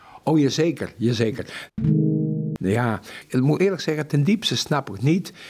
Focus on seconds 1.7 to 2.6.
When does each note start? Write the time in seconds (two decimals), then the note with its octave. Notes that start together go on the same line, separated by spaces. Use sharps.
1.78 A3
1.81 C3
1.84 D#3
1.87 G#3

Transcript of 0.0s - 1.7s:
Oh, jazeker, jazeker.